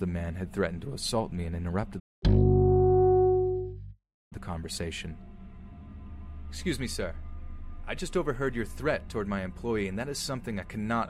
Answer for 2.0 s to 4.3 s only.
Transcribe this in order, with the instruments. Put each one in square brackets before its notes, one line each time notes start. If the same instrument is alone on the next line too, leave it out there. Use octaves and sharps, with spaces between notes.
[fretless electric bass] G1 [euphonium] F#4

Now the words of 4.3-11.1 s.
the conversation. Excuse me, sir. I just overheard your threat toward my employee, and that is something I cannot